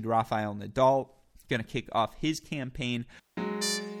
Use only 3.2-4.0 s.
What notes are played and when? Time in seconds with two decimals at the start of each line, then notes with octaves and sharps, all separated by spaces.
3.37 F#3 G#3
3.62 D5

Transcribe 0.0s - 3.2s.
Rafael Nadal going to kick off his campaign